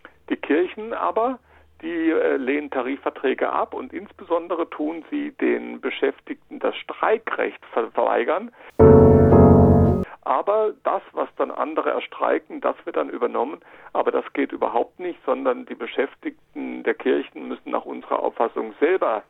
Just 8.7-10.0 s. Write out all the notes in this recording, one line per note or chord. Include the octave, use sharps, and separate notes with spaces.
F#1 E2 C#3 F#3 A3 A4
F#1 E2 C#3 F#3 A3 G#4
F#3